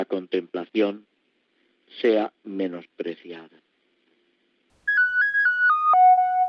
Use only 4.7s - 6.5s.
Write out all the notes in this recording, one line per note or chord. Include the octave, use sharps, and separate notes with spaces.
G#6
F#6
G#6
G#6
F#6
D#6
F#5
F#5